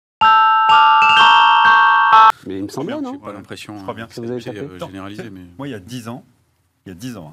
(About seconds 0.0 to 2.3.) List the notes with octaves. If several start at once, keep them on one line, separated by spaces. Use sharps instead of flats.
A5 E6 G6 F7
A5 D6 F6 F7
E7
F7
A#5 C#6 G6 G7
C#6 G6
A5 C#6 E6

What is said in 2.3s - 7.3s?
Mais il me semblait, J'ai non? pas l'impression. Je crois bien. que Que vous avez c'était, tapé? euh, généralisé, mais Moi, il y a 10 ans, il y a 10 ans.